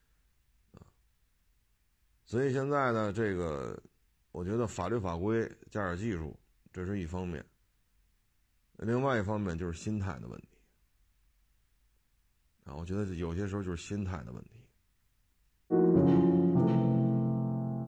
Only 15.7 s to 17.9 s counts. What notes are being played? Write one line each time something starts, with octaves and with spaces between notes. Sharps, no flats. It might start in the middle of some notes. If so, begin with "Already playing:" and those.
Already playing: A2 F3 A#3 D#4 F#4
F#2 C#3 F3
C3 E3 A3